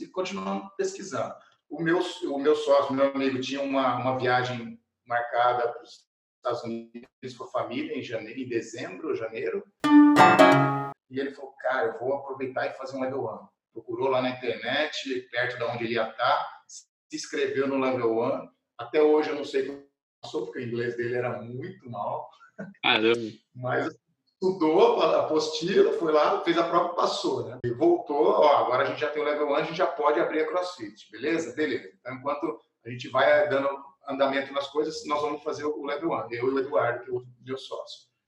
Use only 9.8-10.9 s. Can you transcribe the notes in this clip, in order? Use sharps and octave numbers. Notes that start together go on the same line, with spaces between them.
D4
A2 C3 F3 G3 F#5 A5
F#3 C#4 E4 D#5
C#3